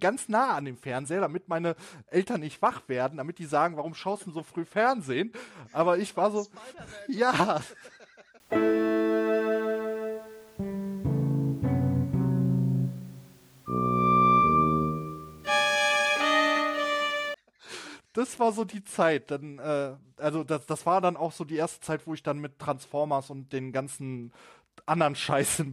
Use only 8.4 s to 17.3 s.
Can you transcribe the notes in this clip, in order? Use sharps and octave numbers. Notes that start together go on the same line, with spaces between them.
A3 E4 E5
G3
C#3 E3 G3 A3
F#2 C3 B3 C#4
C3 F#3
B1 D6
D#2
D5 G#5
D4 D#5
D5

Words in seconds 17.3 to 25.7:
das war so die Zeit. Dann, äh, also das, das war dann auch so die erste Zeit, wo ich dann mit Transformers und den ganzen anderen Scheiß in